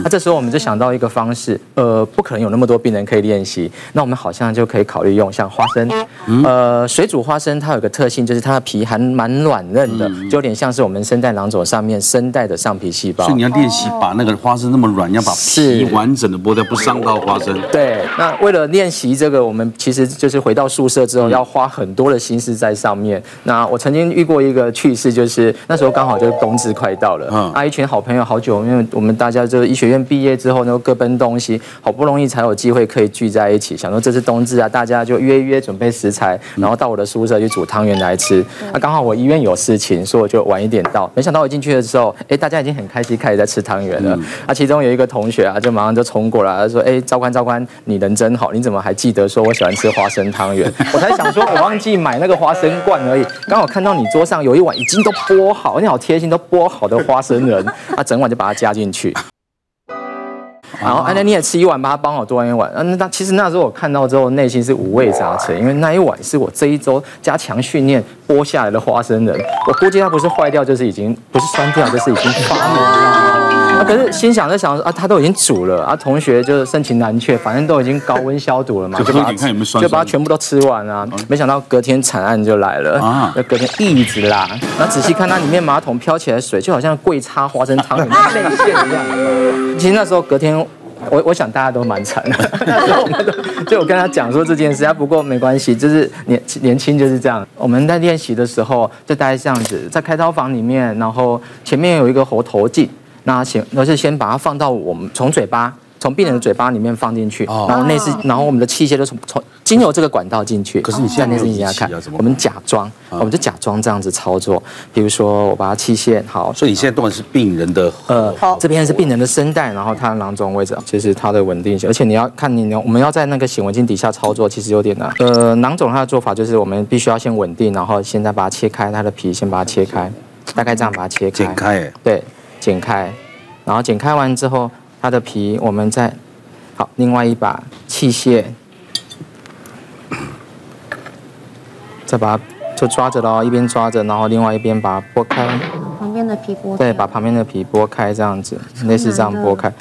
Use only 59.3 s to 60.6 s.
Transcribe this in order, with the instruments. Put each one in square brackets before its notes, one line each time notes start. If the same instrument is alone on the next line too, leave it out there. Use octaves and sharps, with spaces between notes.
[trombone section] G3 C#4 G4 [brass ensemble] B3 [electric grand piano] B4 D#6 [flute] E5